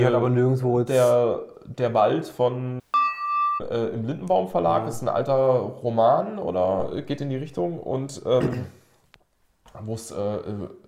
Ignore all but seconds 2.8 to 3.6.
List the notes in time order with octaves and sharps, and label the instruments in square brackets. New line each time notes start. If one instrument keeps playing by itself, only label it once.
[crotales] D6